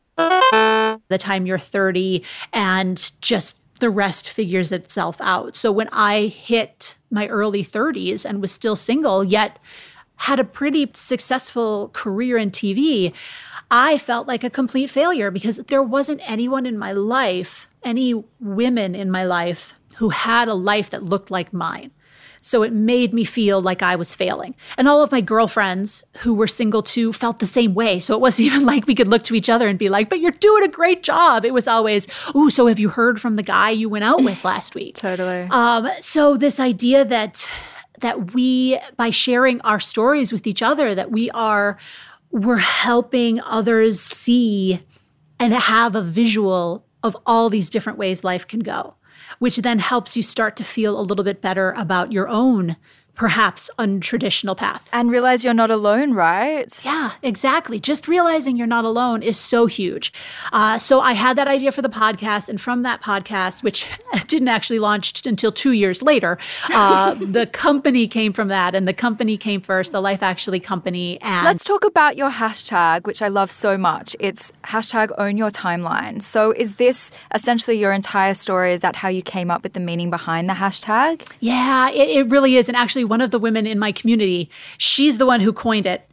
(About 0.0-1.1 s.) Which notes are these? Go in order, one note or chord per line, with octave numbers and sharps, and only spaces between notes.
E4
F#4
C5
A3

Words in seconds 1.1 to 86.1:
the time you're 30, and just the rest figures itself out. So when I hit my early 30s and was still single, yet had a pretty successful career in TV, I felt like a complete failure because there wasn't anyone in my life, any women in my life who had a life that looked like mine. So it made me feel like I was failing. And all of my girlfriends who were single too felt the same way. So it wasn't even like we could look to each other and be like, but you're doing a great job. It was always, ooh, so have you heard from the guy you went out with last week? totally. Um, so this idea that that we by sharing our stories with each other, that we are we're helping others see and have a visual of all these different ways life can go which then helps you start to feel a little bit better about your own perhaps untraditional path. And realize you're not alone, right? Yeah, exactly. Just realizing you're not alone is so huge. Uh, so I had that idea for the podcast, and from that podcast, which didn't actually launch until two years later, uh, the company came from that, and the company came first, the Life Actually company. And let's talk about your hashtag, which I love so much. It's hashtag Own Your Timeline. So is this essentially your entire story? Is that how you came up with the meaning behind the hashtag? Yeah, it, it really is, and actually actually one of the women in my community. She's the one who coined it.